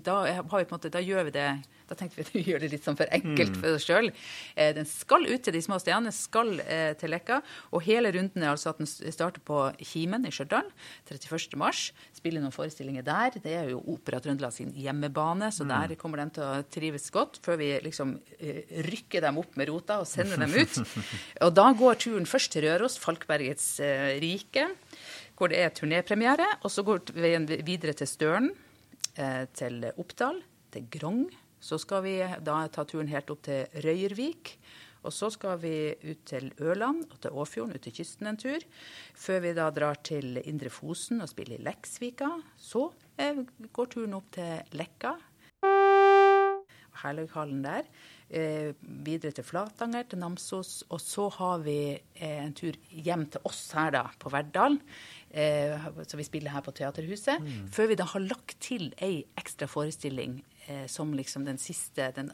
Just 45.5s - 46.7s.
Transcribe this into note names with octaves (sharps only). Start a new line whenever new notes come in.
G4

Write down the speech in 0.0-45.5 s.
Da, har vi på en måte, da gjør vi det da tenkte vi at vi gjør det litt sånn for enkelt mm. for oss sjøl. Eh, den skal ut til de små stedene, skal eh, til Leka. Og hele runden er altså at den starter på Kimen i Stjørdal 31.3. Spiller noen forestillinger der. Det er jo Opera Trøndelag sin hjemmebane, så mm. der kommer de til å trives godt. Før vi liksom eh, rykker dem opp med rota og sender dem ut. og da går turen først til Røros, Falkbergets rike, hvor det er turnépremiere. Og så går veien videre til Støren, til Oppdal, til Grong Så skal vi da ta turen helt opp til Røyrvik. Og så skal vi ut til Ørland og til Åfjorden, ut til kysten en tur. Før vi da drar til Indre Fosen og spiller i Leksvika. Så eh, går turen opp til Lekka,